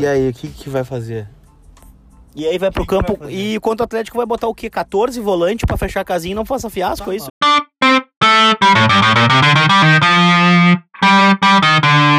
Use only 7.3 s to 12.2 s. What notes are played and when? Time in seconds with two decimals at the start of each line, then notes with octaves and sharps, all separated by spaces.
7.42 D4
7.82 C4
8.22 A3
8.62 G3
8.75 A2
8.89 G2
9.02 A2
9.16 A#2
9.30 C3
9.42 D3
9.56 D#3
9.69 G3
9.82 D#3
10.02 F3
11.03 G3
11.43 G3
11.63 D#3
11.83 D3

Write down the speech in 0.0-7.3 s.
E aí, o que, que vai fazer? E aí vai pro que que campo. vai fazer? e contra o Atlético vai botar o quê? 14 volante pra fechar a casinha e não faça fiasco, Tá, é isso?